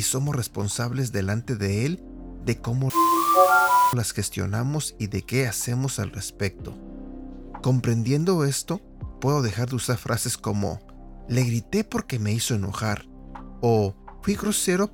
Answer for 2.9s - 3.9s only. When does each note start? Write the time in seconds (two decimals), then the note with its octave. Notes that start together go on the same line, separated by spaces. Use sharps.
2.94 E4 C6
3.15 C#6 D6
3.35 F#4 C#5 F#5 D6
3.48 F#5 A5 F6
3.67 B5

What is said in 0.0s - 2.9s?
somos responsables delante de Él de cómo